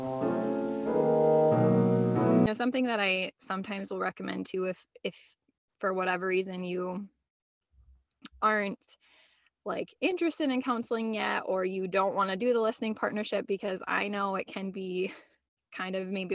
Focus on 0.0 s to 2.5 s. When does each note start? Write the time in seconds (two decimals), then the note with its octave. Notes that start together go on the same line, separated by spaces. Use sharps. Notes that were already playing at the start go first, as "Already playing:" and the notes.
Already playing: C3
0.21 A3 C#4 F4
0.85 D#3 A#3 D#4 G#4 B4
1.51 B2 F#3 A#3 D#4
2.15 B2 F#3 A3 B3 E4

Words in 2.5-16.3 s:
know something that i sometimes will recommend too if if for whatever reason you aren't like interested in counseling yet or you don't want to do the listening partnership because i know it can be kind of maybe